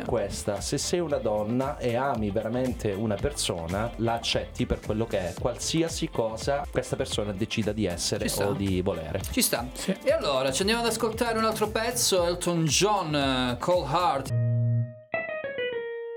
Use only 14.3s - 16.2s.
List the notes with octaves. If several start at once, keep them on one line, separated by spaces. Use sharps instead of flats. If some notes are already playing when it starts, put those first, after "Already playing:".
Already playing: A#2 D#5
E5
D#5
C#5
B4
A#4